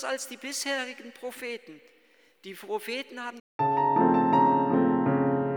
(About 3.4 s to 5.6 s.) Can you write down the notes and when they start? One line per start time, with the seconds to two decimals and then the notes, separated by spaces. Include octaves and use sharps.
3.59 C#3 A5
3.77 A#5
3.96 F3 A3 C4 A5
4.14 A5
4.32 C#3 A#5
4.70 F3 A3 C4
5.06 C#3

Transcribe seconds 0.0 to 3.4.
als die bisherigen Propheten. Die Propheten haben